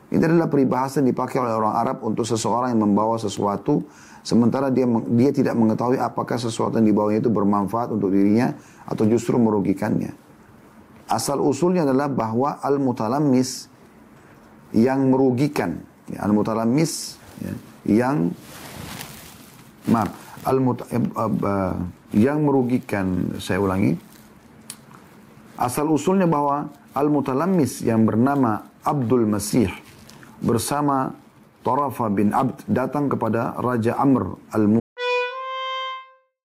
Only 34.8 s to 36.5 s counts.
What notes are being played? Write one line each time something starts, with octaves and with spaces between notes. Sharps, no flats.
B4
C5